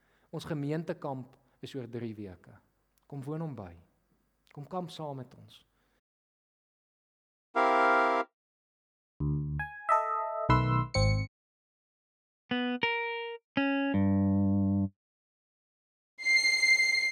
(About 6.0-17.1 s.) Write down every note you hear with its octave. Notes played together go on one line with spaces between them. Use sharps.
C4 E4 G4 A#4 F5
D2
G#5
A4 D#5 E5
B1 D#3 A3 B4 C6 E6
G#1 C4 C#7
B3
A#4
C#4
G2
C7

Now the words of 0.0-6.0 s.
Ons gemeentekamp is oor 3 weke. Kom woon hom by. Kom kamp saam met ons.